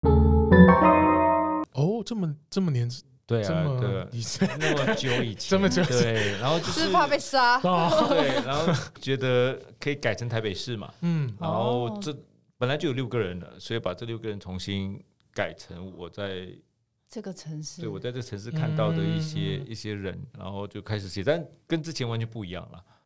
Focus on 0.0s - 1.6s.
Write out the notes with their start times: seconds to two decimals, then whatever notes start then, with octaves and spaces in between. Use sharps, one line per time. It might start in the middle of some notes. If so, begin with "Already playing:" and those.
0.03 D#2 C#3 A3 G#4 A4
0.51 F2 F#3 B4 A6
0.68 C5 E5 G5 A#5 C#6
0.81 D#4 C#5 E5 A#5 C6 D#6